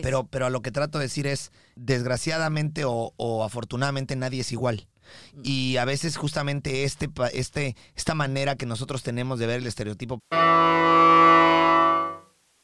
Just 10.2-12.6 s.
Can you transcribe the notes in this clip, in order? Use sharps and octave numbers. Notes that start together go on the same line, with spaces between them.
F#2 E3